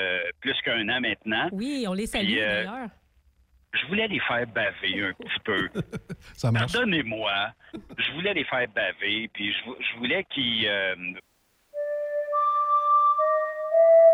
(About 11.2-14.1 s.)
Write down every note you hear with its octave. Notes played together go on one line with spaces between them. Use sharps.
D5
D6
D#5
E5